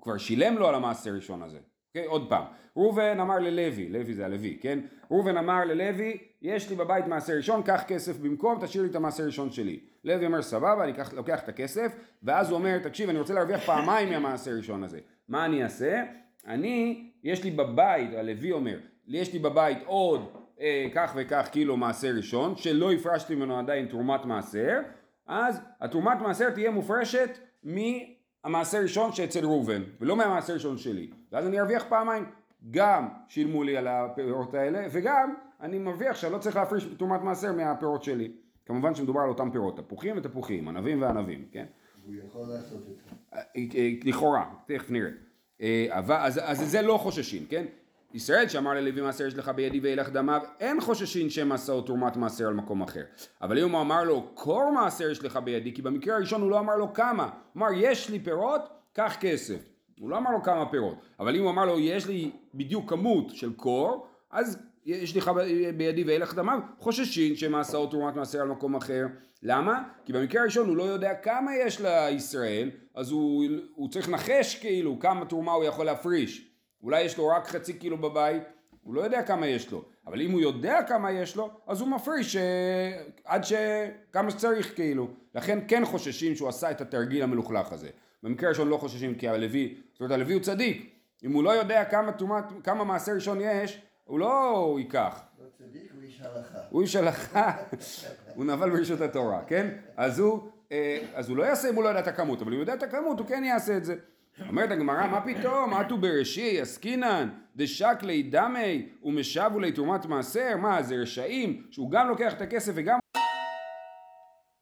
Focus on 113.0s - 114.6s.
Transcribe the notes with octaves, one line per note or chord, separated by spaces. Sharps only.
E5 F#5 A#5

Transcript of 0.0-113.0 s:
כבר שילם לו על המעשר ראשון הזה. אוקיי, עוד פעם. ראובן אמר ללוי, לוי זה הלוי, כן? ראובן אמר ללוי, יש לי בבית מעשר ראשון, קח כסף במקום, תשאיר לי את המעשר ראשון שלי. לוי אומר, סבבה, אני קח, לוקח את הכסף, ואז הוא אומר, תקשיב, אני רוצה להרוויח פעמיים מהמעשר ראשון הזה. מה אני אעשה? אני, יש לי בבית, הלוי אומר, יש לי בבית עוד אה, כך וכך קילו מעשר ראשון, שלא הפרשתי ממנו עדיין תרומת מעשר, אז התרומת מעשר תהיה מופרשת מהמעשר ראשון שאצל ראובן, ולא מהמעשר ראשון שלי. ואז אני ארוויח פעמיים, גם שילמו לי על הפירות האלה, וגם אני מרוויח שאני לא צריך להפריש תרומת מעשר מהפירות שלי. כמובן שמדובר על אותם פירות, תפוחים ותפוחים, ענבים וענבים, כן? הוא יכול לעשות את זה. אה, אה, לכאורה, תכף נראה. אבל, אז, אז זה לא חוששים, כן? ישראל שאמר ללוי מעשר יש לך בידי וילך דמיו, אין חוששים שהם עשו תרומת מעשר על מקום אחר. אבל אם הוא אמר לו, קור מעשר יש לך בידי, כי במקרה הראשון הוא לא אמר לו כמה, הוא אמר, יש לי פירות, קח כסף. הוא לא אמר לו כמה פירות, אבל אם הוא אמר לו, יש לי בדיוק כמות של קור, אז יש לך בידי וילך דמיו, חוששים שהם עשו תרומת מעשר על מקום אחר. למה? כי במקרה הראשון הוא לא יודע כמה יש לישראל, אז הוא, הוא צריך לנחש כאילו כמה תרומה הוא יכול להפריש. אולי יש לו רק חצי קילו בבית, הוא לא יודע כמה יש לו, אבל אם הוא יודע כמה יש לו, אז הוא מפריש אה, עד ש... כמה שצריך כאילו. לכן כן חוששים שהוא עשה את התרגיל המלוכלך הזה. במקרה ראשון לא חוששים כי הלוי, זאת אומרת הלוי הוא צדיק. אם הוא לא יודע כמה, תומת, כמה מעשר ראשון יש, הוא לא ייקח. לא צדיק, הוא איש הלכה. הוא איש הלכה, הוא נבל ברשות התורה, כן? אז הוא, אה, אז הוא לא יעשה אם הוא לא יודע את הכמות, אבל אם הוא יודע את הכמות הוא כן יעשה את זה. אומרת הגמרא, מה פתאום, אטו בראשי, עסקינן, דשקלי דמי ומשבו לי תרומת מעשר, מה זה רשעים, שהוא גם לוקח את הכסף וגם